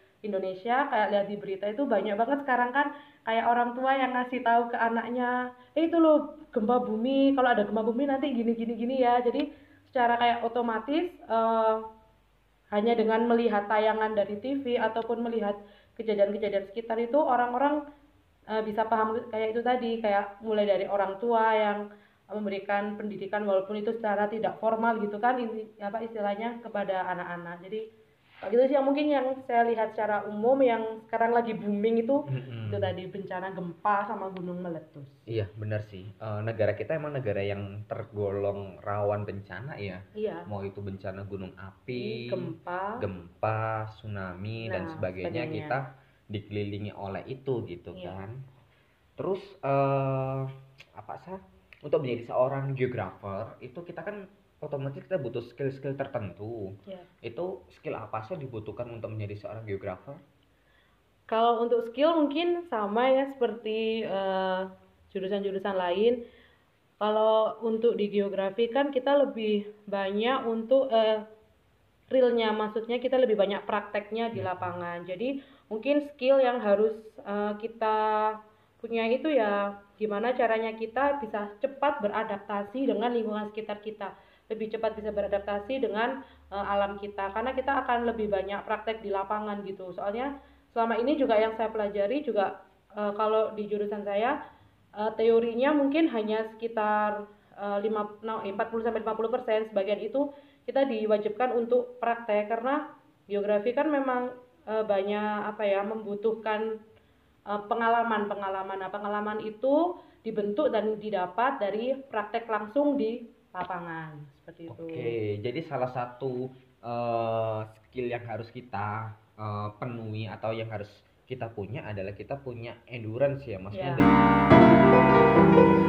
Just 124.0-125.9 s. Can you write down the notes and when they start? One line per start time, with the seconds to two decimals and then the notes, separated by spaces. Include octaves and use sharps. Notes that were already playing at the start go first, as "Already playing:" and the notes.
Already playing: C#2 C#3 G3 A#3 D4
124.50 C#2 C#3 G3 A#3 E4
124.61 E4
124.72 E4
124.83 G4
124.93 B4
125.09 G4
125.14 A#4
125.36 F#2 E3 G3 B4
125.52 A#4
125.57 B4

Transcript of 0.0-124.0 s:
Indonesia kayak lihat di berita itu banyak banget sekarang kan kayak orang tua yang ngasih tahu ke anaknya eh itu loh gempa bumi kalau ada gempa bumi nanti gini gini gini ya. Jadi secara kayak otomatis uh, hanya dengan melihat tayangan dari TV ataupun melihat kejadian-kejadian sekitar itu orang-orang uh, bisa paham kayak itu tadi kayak mulai dari orang tua yang memberikan pendidikan walaupun itu secara tidak formal gitu kan ini apa istilahnya kepada anak-anak. Jadi gitu sih yang mungkin yang saya lihat secara umum yang sekarang lagi booming itu mm-hmm. itu tadi bencana gempa sama gunung meletus. Iya benar sih. Uh, negara kita emang negara yang tergolong rawan bencana ya. Iya. Mau itu bencana gunung api gempa. gempa tsunami nah, dan sebagainya, sebagainya. kita dikelilingi oleh itu gitu iya. kan. Terus uh, apa sih? Untuk menjadi seorang geografer itu kita kan otomatis kita butuh skill-skill tertentu. Yeah. Itu skill apa sih dibutuhkan untuk menjadi seorang geografer? Kalau untuk skill mungkin sama ya seperti eh, jurusan-jurusan lain. Kalau untuk di geografi kan kita lebih banyak untuk uh, realnya, maksudnya kita lebih banyak prakteknya di iya. lapangan. Jadi mungkin skill yang harus uh, kita punya itu ya gimana caranya kita bisa cepat beradaptasi dengan lingkungan sekitar kita lebih cepat bisa beradaptasi dengan uh, alam kita. Karena kita akan lebih banyak praktek di lapangan gitu. Soalnya selama ini juga yang saya pelajari juga uh, kalau di jurusan saya uh, teorinya mungkin hanya sekitar uh, 5, no, 40 sampai 50 persen. Sebagian itu kita diwajibkan untuk praktek. Karena geografi kan memang uh, banyak apa ya membutuhkan pengalaman-pengalaman. Nah, pengalaman itu dibentuk dan didapat dari praktek langsung di lapangan seperti itu. Oke, jadi salah satu uh, skill yang harus kita uh, penuhi atau yang harus kita punya adalah kita punya endurance ya maksudnya yeah.